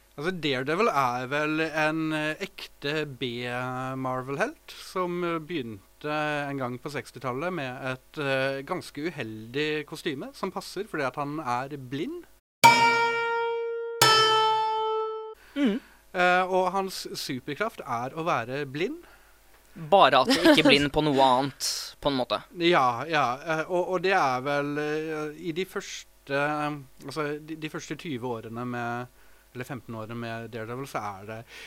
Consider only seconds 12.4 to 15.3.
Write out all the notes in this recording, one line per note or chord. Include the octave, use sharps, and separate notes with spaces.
A#4
A4